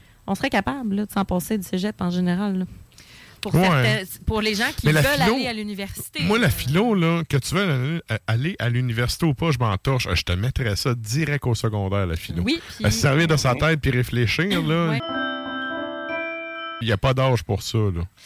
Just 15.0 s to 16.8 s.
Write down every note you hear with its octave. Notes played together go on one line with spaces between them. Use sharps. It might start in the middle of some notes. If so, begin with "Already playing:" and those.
Already playing: E4 E6
C4
D4 G6
C4
G7
E4
D4
E4 D7
E6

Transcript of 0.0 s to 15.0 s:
on serait capable là, de s'en passer du cégep en général. là. Pour, Ouais. certains- pour les gens qui veulent philo- aller à l'université. Moi, la philo, là, que tu veux aller- à l'université ou pas, je m'en torche. Je te mettrais ça direct au secondaire, la philo. Oui, À se servir de sa tête puis réfléchir, là, il Ouais.